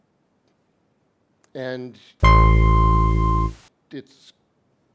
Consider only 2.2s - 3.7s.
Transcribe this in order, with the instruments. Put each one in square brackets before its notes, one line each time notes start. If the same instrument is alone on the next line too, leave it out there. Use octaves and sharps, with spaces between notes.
[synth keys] A1 C6